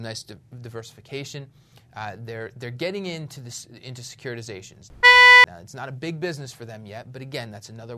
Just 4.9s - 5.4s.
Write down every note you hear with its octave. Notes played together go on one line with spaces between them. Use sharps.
B4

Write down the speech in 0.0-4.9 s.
nice di- diversification. Uh, they're they're getting into this into securitizations